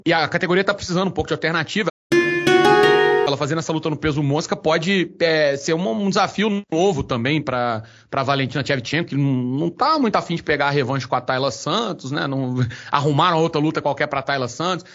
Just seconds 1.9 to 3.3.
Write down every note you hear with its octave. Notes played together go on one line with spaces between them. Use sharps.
F4
F#4
G#4
A#4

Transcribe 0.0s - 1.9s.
E a categoria tá precisando um pouco de alternativa.